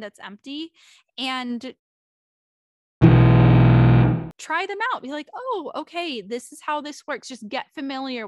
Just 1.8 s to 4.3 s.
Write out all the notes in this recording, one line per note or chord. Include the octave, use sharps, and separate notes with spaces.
B1 E3